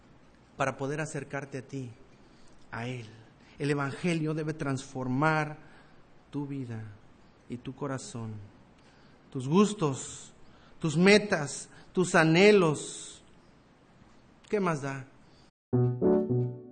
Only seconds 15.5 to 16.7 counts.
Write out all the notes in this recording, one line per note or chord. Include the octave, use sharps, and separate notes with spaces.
B2
F#3 A3 D4 F#4
B2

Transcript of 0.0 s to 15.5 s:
para poder acercarte a ti, a Él. El Evangelio debe transformar tu vida y tu corazón tus gustos, tus metas, tus anhelos. ¿Qué más da?